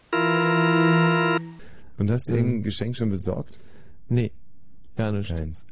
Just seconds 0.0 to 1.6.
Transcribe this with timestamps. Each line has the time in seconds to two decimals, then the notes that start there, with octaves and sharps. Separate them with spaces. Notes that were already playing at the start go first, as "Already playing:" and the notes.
0.13 E3 E4 F4 A#4 A#5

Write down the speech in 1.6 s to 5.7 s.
Und hast du Ähm. irgendein Geschenk schon besorgt? Nee, gar nicht. Keins.